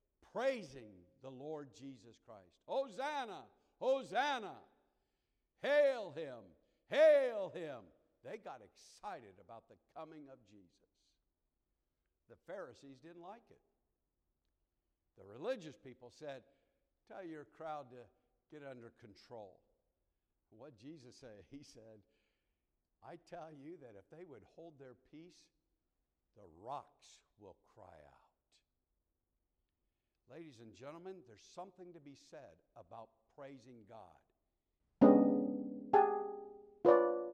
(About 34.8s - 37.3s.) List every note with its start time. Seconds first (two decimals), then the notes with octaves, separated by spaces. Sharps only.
35.01 G#3 B3 C#4 D4 G4 D#5
35.93 G4 G#4 F#5 G#5 A5
36.85 F4 B4 C#5 D5